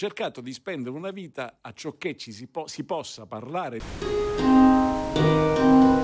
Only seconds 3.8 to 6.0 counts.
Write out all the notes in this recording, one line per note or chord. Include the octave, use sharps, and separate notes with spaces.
G#4
C4 D#4
D#3 B4 F#5 D6
C4
B4